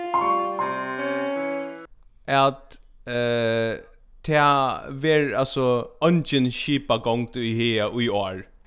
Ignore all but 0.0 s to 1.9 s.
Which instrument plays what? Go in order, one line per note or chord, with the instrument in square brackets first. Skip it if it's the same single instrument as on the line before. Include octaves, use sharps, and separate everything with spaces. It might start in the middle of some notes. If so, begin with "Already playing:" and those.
Already playing: [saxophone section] F4
[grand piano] C6
[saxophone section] G3 [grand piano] C#6
[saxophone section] C3 [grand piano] C6
[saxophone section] C#4
E3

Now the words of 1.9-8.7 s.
att eh ta ver altså, ungen skipa gongt i hea og i år.